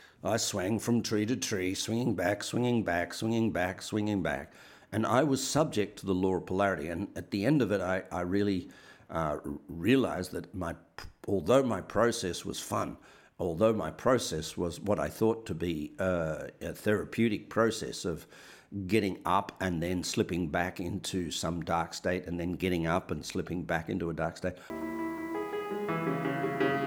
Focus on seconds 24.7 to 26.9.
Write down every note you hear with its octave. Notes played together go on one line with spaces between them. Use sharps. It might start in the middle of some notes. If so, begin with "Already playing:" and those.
Already playing: D#2 E4
E4
E4
E4
G#4
G#4
G#3
E3
C#3
C#3
C#3
C#3